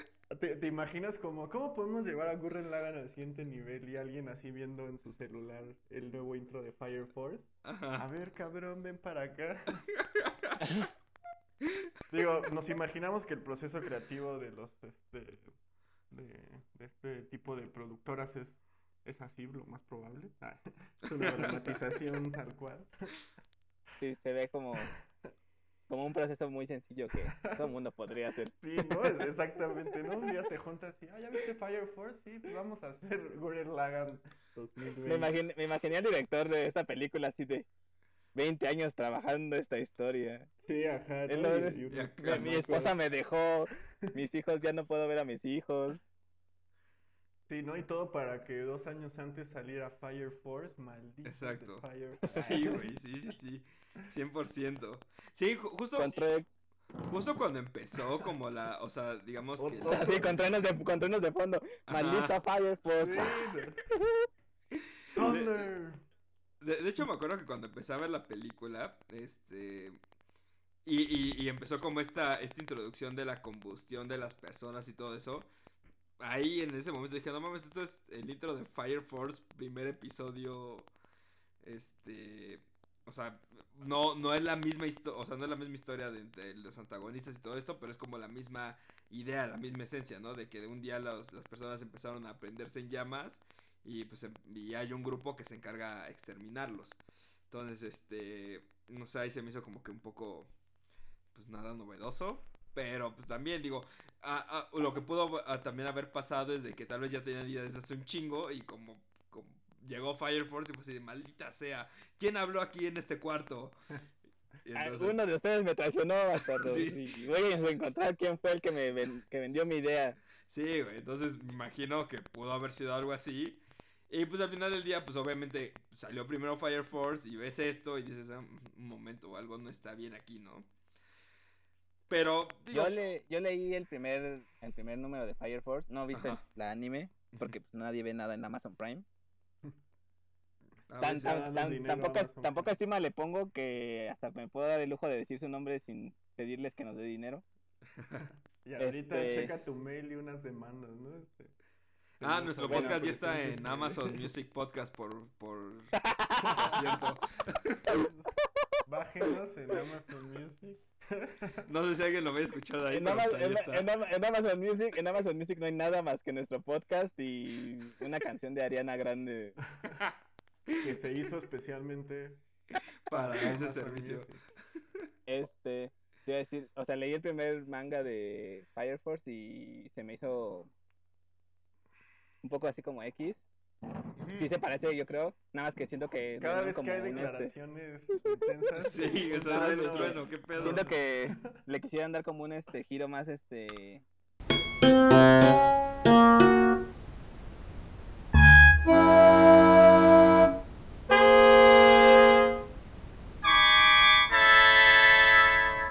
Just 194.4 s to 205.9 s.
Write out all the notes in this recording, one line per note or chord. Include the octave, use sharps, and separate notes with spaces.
C#6
C4
C3
C#4
A#3
F#4
D2 G#5
F#2 E4
A#3 G#4 C5
D#4 G#5 B5 C#6 D6
D#4 A4 C#5 E5 A5 B5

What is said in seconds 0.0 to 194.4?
te, te imaginas como, ¿cómo podemos llevar a Gurren Lagann al siguiente nivel y alguien así viendo en su celular el nuevo intro de Fire Force? A Ajá. ver, cabrón, ven para acá. Digo, nos imaginamos que el proceso creativo de los, este, de, de este tipo de productoras es, es así, lo más probable. Ah, es una dramatización tal cual. sí, se ve como, como un proceso muy sencillo que todo el mundo podría hacer. Sí, ¿no? Exactamente, ¿no? Un día te juntas y, ah, ¿ya viste Fire Force? Sí, pues vamos a hacer Gurren Lagann 2020. Me imaginé, me imaginé al director de esta película así de 20 años trabajando esta historia. Sí, ajá, Es ¿no? lo Y- de- y Mi, esposa me dejó, mis hijos ya no puedo ver a mis hijos. Sí, ¿no? Y todo para que dos años antes saliera Fire Force, maldito. Exacto. Fire Sí, güey, sí, sí, sí. 100%. Sí, ju- justo, Contra- justo cuando empezó como la, o sea, digamos que... Otro. así, con truenos de, con de fondo. Ajá. Maldita Fire Force. Sí. Thunder. De, de hecho, me acuerdo que cuando empecé a ver la película, este... Y, y- y empezó como esta, esta introducción de la combustión de las personas y todo eso. Ahí en ese momento dije, no mames, esto es el intro de Fire Force, primer episodio. Este. O sea, no, no es la misma historia. O sea, no es la misma historia de, los antagonistas y todo esto, pero es como la misma idea, la misma esencia, ¿no? De que de un día los- las personas empezaron a prenderse en llamas y pues em- y hay un grupo que se encarga a exterminarlos. Entonces, este, no sé, ahí se me hizo como que un poco, pues nada novedoso. Pero pues también digo, a- a- lo que pudo a- también haber pasado es de que tal vez ya tenían ideas hace un chingo y como, como llegó Fire Force y pues así de maldita sea, ¿quién habló aquí en este cuarto? Ah, entonces- Uno de ustedes me traicionó, bastardo. Sí. Y voy a encontrar quién fue el que me ven- que vendió mi idea. Sí, güey, entonces me imagino que pudo haber sido algo así. Y pues al final del día, pues obviamente salió primero Fire Force y ves esto y dices, "Ah, un momento, algo no está bien aquí, ¿no? Pero, digo, Yo, le, yo leí el primer, el primer número de Fire Force. No viste Ajá. la anime, porque pues, nadie ve nada en Amazon Prime. Tan- tan- tampoco, Amazon tampoco Prime. estima le pongo que hasta me puedo dar el lujo de decir su nombre sin pedirles que nos dé dinero. Y ahorita Este- checa tu mail y unas demandas, ¿no? Este, Ah, nuestro podcast ya está en Amazon Music Podcast por, por, por cierto. Bájenos en Amazon Music. No sé si alguien lo va a escuchar de ahí, En, pero pues ahí en- está. en Ama- en Amazon Music, en Amazon Music no hay nada más que nuestro podcast y una canción de Ariana Grande. que se hizo especialmente Para ese servicio. Este, te iba a decir, o sea, leí el primer manga de Fire Force y se me hizo un poco así como X. Sí se parece, yo creo. Nada más que siento que Cada vez como que hay este, declaraciones intensas. Sí, eso Ah, es el no. trueno, qué pedo. Siento que le quisieran dar como un este giro más este